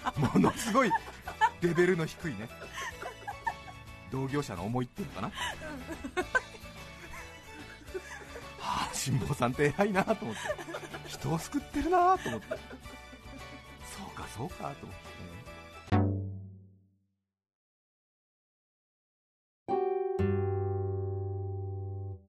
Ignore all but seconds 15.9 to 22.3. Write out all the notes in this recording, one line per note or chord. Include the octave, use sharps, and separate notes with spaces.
G2 F#3 A3
F#4 G4 G5
G2